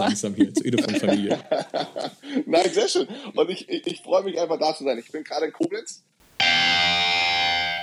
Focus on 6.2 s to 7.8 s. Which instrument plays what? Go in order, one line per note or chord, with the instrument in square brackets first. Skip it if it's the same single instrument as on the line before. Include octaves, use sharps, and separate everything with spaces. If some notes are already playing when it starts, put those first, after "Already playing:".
[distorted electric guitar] F5 G5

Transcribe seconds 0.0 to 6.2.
langsam hier, Edo von Familie. Nein, sehr schön. Und ich, ich, ich freue mich einfach da zu sein. Ich bin gerade in Koblenz